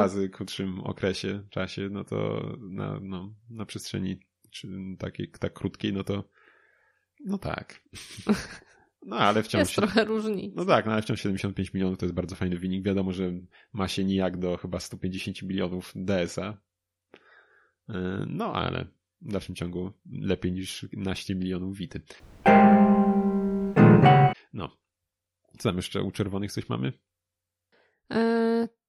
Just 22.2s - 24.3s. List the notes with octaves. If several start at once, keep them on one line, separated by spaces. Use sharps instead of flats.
G3 G#3 A#4 C5 E5 G5
A#2 D#3 F3 G#3 A3 B3
C#3 G4 D#5 F#5